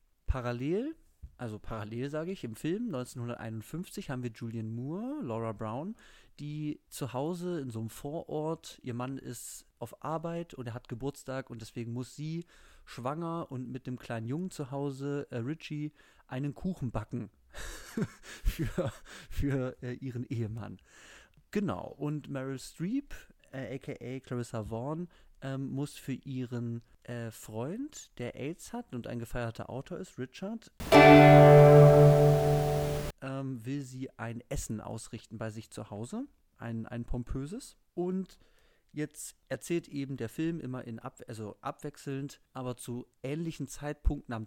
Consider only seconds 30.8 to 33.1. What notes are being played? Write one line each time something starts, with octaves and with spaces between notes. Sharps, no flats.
D3 G3 A3 D4 E5 F#5